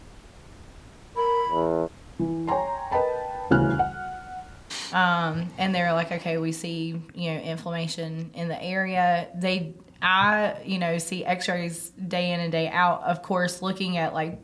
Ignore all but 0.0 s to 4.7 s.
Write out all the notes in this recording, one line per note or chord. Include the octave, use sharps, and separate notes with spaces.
A#4 B5
E2
E3
C#5 G5 G#5 A#5 C6
A#4 B4 D#5 G5 A5 B5
D#1 D2 C#3 E3 F6 F#6
F#5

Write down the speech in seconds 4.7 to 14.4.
um, and they were like, "Okay, we see you know inflammation in the area." They I, you know, see x-rays day in and day out, of course, looking at like